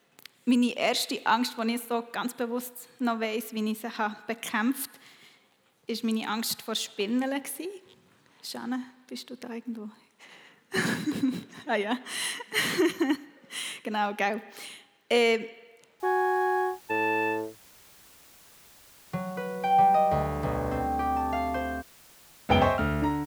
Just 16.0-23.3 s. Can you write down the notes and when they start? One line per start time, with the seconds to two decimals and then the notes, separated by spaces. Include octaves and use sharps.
16.03 F#4 G#5
16.90 A2 A5
19.13 F#3
19.37 B4
19.63 G5
19.78 G3
19.94 D#5
20.11 D2
20.43 B1
20.71 C4
20.99 G4
21.16 A5
21.33 F5
21.54 C5
22.49 C#2 F#2 B3 G5 D7 G7
22.61 C5 D#5 E5 G5 G#5 C#6
22.78 D2 F6
23.02 D3 A#5